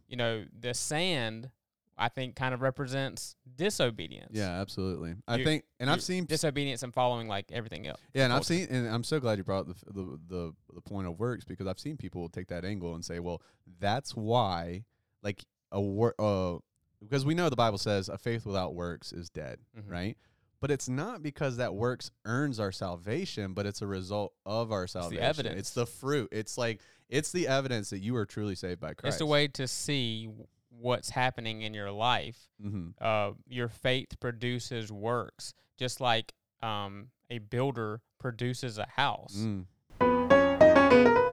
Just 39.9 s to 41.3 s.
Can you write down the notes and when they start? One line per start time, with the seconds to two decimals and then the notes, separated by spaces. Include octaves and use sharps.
40.01 F2 B3 B4
40.30 F2 C#4 C#5
40.60 F2 D#4 D#5
40.75 C#4 C#5
40.90 C#3 B3 B4
41.06 A#4
41.16 B4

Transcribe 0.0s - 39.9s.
you know the sand i think kind of represents disobedience Yeah, absolutely. I You- think, and I've seen, disobedience and following like everything else. yeah, and I've seen, and I'm so glad you brought the, the the the point of works because I've seen people take that angle and say, well, that's why, like a work, uh, because we know the Bible says a faith without works is dead, Mhm. right? But it's not because that works earns our salvation, but it's a result of our salvation. It's the evidence. It's the fruit. It's like it's the evidence that you are truly saved by Christ. It's a way to see what's happening in your life. Mm-hmm. Uh, your faith produces works, just like um, a builder produces a house, Mm.